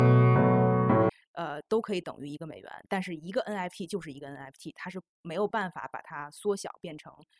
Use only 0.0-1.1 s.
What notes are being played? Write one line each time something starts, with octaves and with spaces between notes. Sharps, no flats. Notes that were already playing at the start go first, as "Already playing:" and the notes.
Already playing: B2 F#3 A3
B2 F#3 A3
A2 F#3 A3